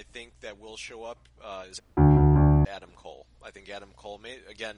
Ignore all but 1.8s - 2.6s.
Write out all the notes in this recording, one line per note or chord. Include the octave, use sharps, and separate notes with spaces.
D2
D2
D2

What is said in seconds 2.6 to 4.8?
Adam Cole. I think Adam Cole may again